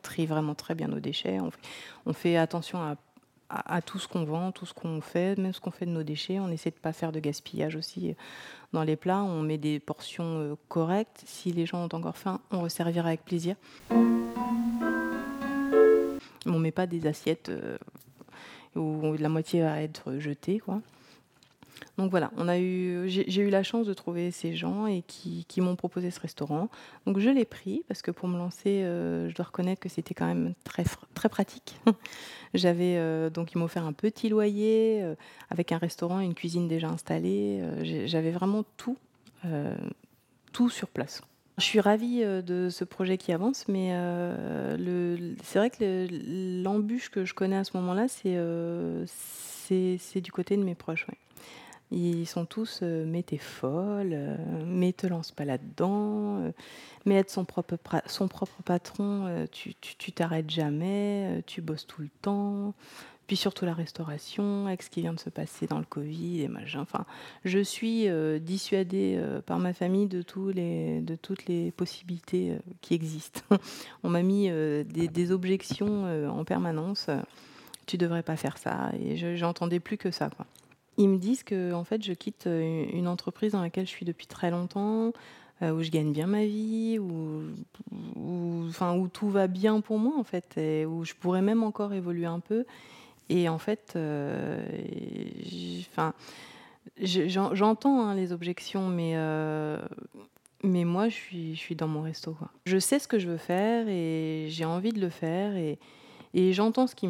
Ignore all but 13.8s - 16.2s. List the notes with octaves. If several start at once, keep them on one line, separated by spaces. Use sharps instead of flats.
A#3 F4 A#4 C#5 F5
B3
E4 G4 C5 E5
C#4
C#4
F4 A4 C#5